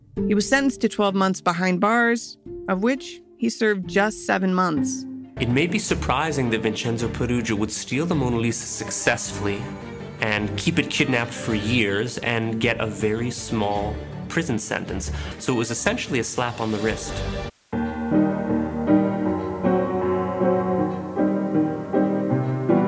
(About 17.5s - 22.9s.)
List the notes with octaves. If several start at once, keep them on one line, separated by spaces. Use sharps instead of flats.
D#2
D#3 G3 D#4
D#2
D#3 G3 D#4
F#2
F#3 C4 F#4 C5
F#2
F#3 C4 F#4 C5
D#3
G3 C4 D#4 G4
D#3
G3 C4 D#4 G4
C3
E3 G3 B3 F#4